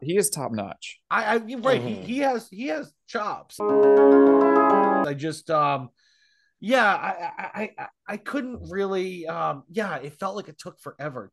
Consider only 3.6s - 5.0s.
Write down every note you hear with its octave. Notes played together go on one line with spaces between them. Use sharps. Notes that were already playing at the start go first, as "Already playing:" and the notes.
Already playing: G#3 D#4
C#3
C#3
C#4
F4
E3
E4
G#4
G3
C#4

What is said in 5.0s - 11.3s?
I just um yeah, I, I I I couldn't really um yeah, it felt like it took forever